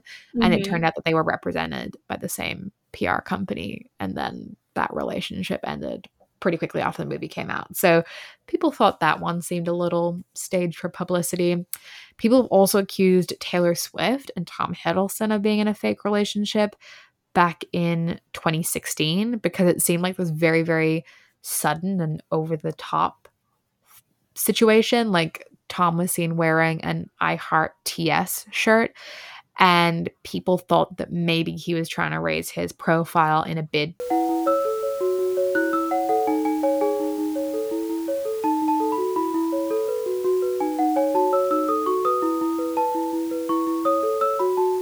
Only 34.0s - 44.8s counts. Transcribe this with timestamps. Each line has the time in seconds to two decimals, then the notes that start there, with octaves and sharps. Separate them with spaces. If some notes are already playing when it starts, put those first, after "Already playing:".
Already playing: B4
34.10 E4 F#5
34.29 E4
34.46 C#5 E6
34.65 A4
34.83 C#5
35.01 F#4
35.19 F#4
35.37 C#5
35.55 E4 F#6
35.73 E4 E6
35.91 C#5 F#5
36.09 A4 F#5
36.27 D#4 G#5
36.45 D#4 G#5
36.63 C#5 G#5
36.81 G#4 G#5
37.00 D#4
37.18 D#4
37.36 C#5
37.54 A4
37.71 E4
37.90 E4
38.08 C#5
38.25 A4
38.44 D#4 A5
38.62 D#4
38.68 A5
38.80 A4
38.92 B5
38.98 F#4
39.16 E4 B5
39.34 E4
39.52 C#5
39.70 A4
39.88 B4
40.06 F#4
40.24 F#4
40.42 B4
40.60 D#4 G#5
40.79 D#4 F#5
40.96 C#5 G#5
41.14 F#4 A5
41.33 C#5 E6
41.51 D#4 E6
41.68 A4 D#6
41.86 F#4 C#6
42.05 B4 D#6
42.22 E4
42.41 E4
42.59 B4
42.77 B4 A5
42.95 E4
43.13 E4
43.31 B4
43.49 E4 C#6
43.67 E4
43.85 C#5 D#6
44.03 A4
44.21 C#5 E6
44.39 F#4 B5
44.57 F#4 A5